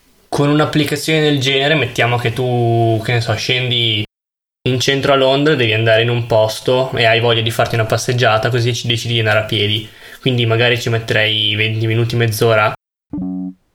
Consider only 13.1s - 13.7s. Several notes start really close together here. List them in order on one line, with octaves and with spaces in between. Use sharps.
D4 F#3 C#4